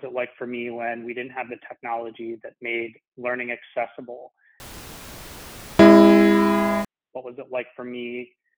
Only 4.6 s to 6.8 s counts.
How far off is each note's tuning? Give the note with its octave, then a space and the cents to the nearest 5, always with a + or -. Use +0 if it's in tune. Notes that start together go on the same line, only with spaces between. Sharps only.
G#3 -35 C4 +0 E4 +5